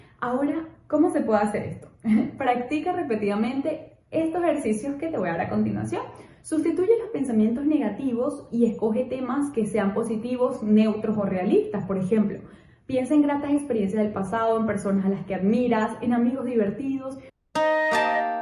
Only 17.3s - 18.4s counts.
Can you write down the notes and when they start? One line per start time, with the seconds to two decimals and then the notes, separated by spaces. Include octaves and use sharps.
17.55 D#4 D#5
17.91 A#3 G4 A5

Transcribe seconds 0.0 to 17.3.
Ahora, ¿cómo se puede hacer esto? Practica repetidamente estos ejercicios que te voy a dar a continuación. Sustituye los pensamientos negativos y escoge temas que sean positivos, neutros o realistas. Por ejemplo, piensa en gratas experiencias del pasado, en personas a las que admiras, en amigos divertidos